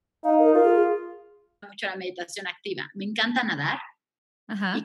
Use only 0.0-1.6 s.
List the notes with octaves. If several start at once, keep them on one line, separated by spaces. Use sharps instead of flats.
D#4 F5
A#4
F4 A#4
G#4
G#4